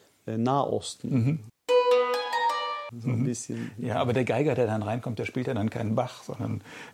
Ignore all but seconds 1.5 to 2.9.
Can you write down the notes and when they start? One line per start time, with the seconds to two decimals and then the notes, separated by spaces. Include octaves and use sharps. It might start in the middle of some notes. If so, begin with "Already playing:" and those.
1.69 B4
1.91 B3
2.14 G#5
2.33 A#5
2.49 D5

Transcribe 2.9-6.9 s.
So ein mhm. bisschen. Ja, aber der Geiger, der dann reinkommt, der spielt ja dann keinen Bach, sondern